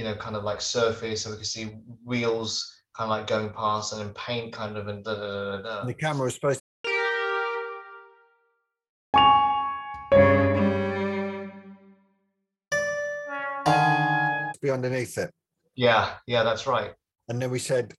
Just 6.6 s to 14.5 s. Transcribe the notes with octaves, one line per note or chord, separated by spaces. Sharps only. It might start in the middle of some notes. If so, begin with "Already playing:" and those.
G4 A#4
G#5 C#6 F7
G2 C#3 C#5
G3
D5
C#4
D3 D#3 F5 G#5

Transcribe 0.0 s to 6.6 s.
know, kind of like surface, so we could see wheels kind of like going past, and then paint kind of and da da da da. The camera was supposed